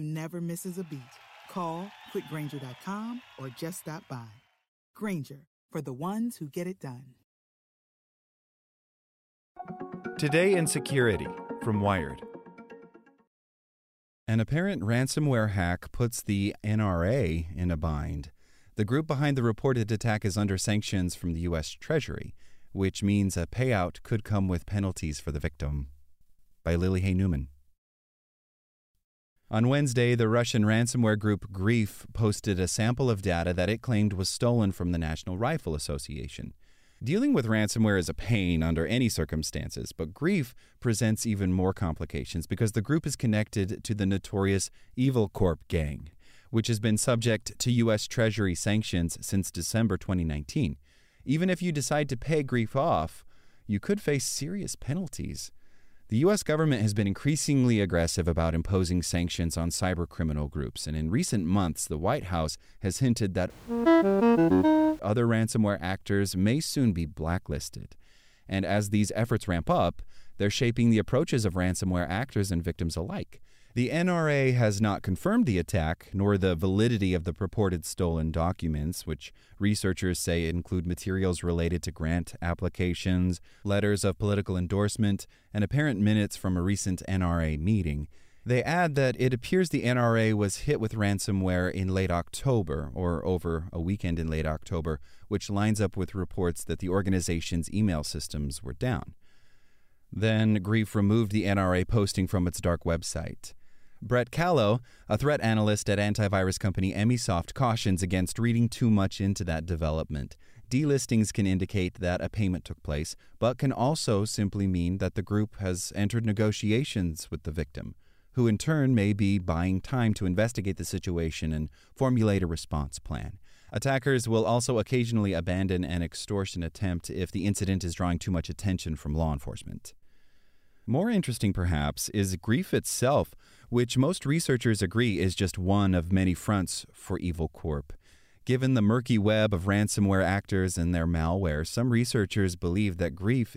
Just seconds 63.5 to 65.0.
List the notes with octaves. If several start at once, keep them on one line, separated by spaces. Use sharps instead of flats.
A#3
E4
G3
A#3
E3
F#2
D#4